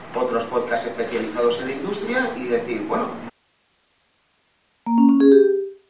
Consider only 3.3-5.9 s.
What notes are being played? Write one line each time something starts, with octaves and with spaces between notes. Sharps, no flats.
A#3
C#4
C#4
G#4
G4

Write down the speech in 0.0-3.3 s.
otros podcasts especializados en la industria y decir, bueno,